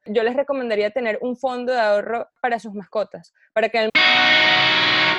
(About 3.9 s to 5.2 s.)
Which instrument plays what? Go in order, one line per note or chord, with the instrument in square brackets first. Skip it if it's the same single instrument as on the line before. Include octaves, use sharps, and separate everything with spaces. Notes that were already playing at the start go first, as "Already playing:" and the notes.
[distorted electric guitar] D#4 F#4